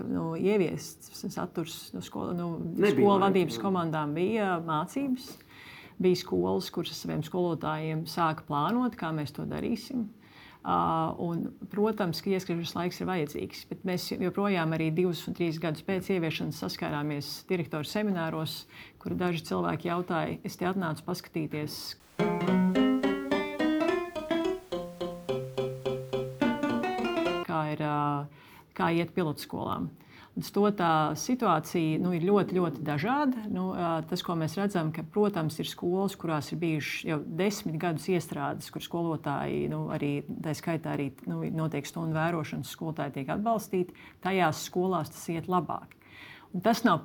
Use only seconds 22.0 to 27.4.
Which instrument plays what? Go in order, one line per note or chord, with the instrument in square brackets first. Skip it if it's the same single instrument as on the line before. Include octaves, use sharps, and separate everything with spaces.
[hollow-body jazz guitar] F3 [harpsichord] G#3
[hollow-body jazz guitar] F3
[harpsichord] B2 [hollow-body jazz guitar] F#3
[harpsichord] G#3 [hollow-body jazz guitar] C4
[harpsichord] G3 [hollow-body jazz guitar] C#4
[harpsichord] G3 [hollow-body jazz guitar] D4
[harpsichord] B3 [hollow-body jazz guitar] D#4
[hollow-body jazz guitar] E4
[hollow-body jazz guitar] F4 [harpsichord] F#4
[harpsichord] D#4
[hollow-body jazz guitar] E4
[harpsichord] F#4
F3
F3
C3
C3
C3
C3
[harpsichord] A#2 [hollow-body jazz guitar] D4
[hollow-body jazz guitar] D4
[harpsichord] A#2
[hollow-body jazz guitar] F#4
[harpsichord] A#3
[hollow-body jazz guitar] F4
E4
[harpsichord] F3 [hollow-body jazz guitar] F4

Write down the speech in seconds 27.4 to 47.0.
kā, ir, uh, kā iet pilotskolām. To tā situācija nu, ir ļoti, ļoti dažāda. Nu, tas, ko mēs redzam, ka, protams, ir skolas, kurās ir bijušas jau desmit gadus iestrādes, kur skolotāji, nu, arī tā skaitā, arī nu, notiek stundu vērošanas, skolotāji tiek atbalstīti. Tajās skolās tas iet labāk. Un tas nav